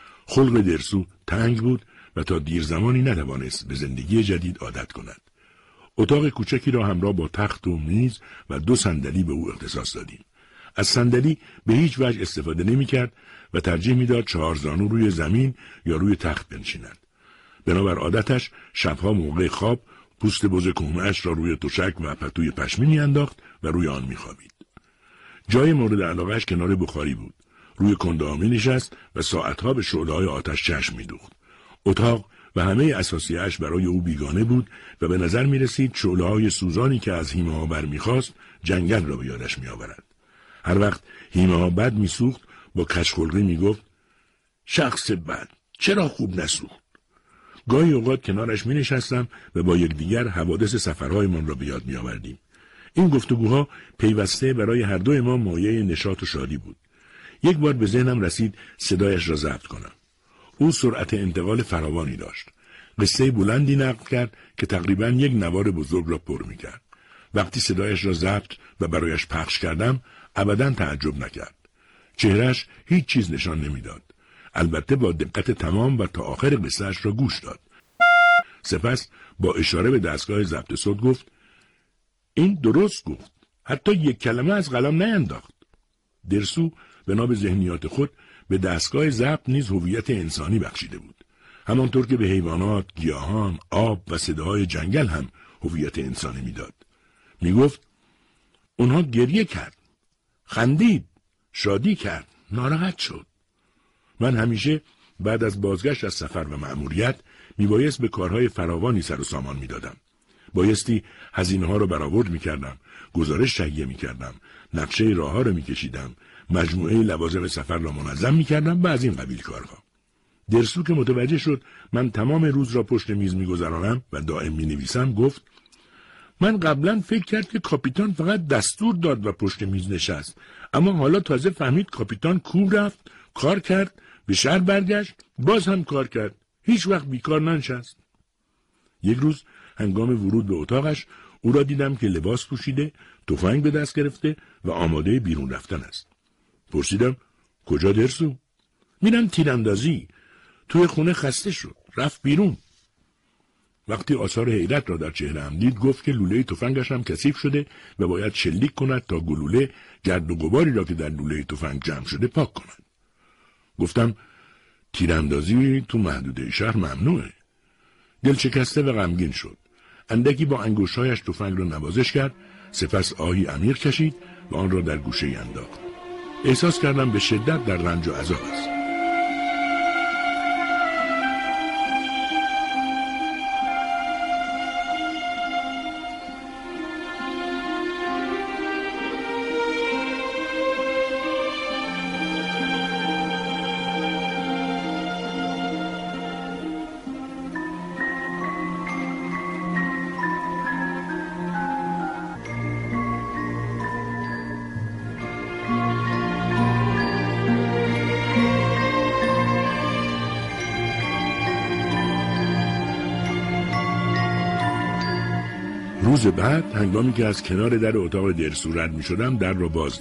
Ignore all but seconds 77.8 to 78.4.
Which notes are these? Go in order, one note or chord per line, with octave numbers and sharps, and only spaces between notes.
F5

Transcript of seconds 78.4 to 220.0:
سپس با اشاره به دستگاه ضبط صوت گفت این درست گفت. حتی یک کلمه از قلم نینداخت. درسو بنا به ذهنیات خود به دستگاه ضبط نیز هویت انسانی بخشیده بود. همانطور که به حیوانات، گیاهان، آب و صداهای جنگل هم هویت انسانی می‌داد. می‌گفت اونها گریه کرد خندید. شادی کرد. ناراحت شد. من همیشه بعد از بازگشت از سفر و مأموریت میبایست به کارهای فراوانی سر و سامان می‌دادم. بایستی هزینه ها رو برآورد می‌کردم. گزارش تهیه می‌کردم. نقشه راه ها رو میکشیدم. مجموعه لوازم سفر را منظم می‌کردم و از این قبیل کارها. درسو که متوجه شد من تمام روز را پشت میز میگذرانم و دائم می‌نویسم گفت من قبلا فکر کرد که کاپیتان فقط دستور داد و پشت میز نشست. اما حالا تازه فهمید کاپیتان کو رفت کار کرد به شهر برگشت باز هم کار کرد. هیچ وقت بیکار ننشست. یک روز هنگام ورود به اتاقش او را دیدم که لباس پوشیده تفنگ به دست گرفته و آماده بیرون رفتن است. پرسیدم کجا درسو؟ میرم تیراندازی. توی خونه خسته شد رفت بیرون. وقتی آثار حیرت را در چهره هم دید گفت که لوله تفنگش هم کثیف شده و باید شلیک کند تا گلوله گرد و غباری را که در لوله تفنگ جمع شده پاک کند. گفتم تیراندازی تو محدوده شهر ممنوعه. دل شکسته و غمگین شد. اندکی با انگوشهایش تفنگ را نوازش کرد سپس آهی عمیق کشید و آن را در گوشه انداخت. احساس کردم به شدت در رنج و عذاب است. روز بعد هنگامی که از کنار در اتاق درسو رد می شدم در را باز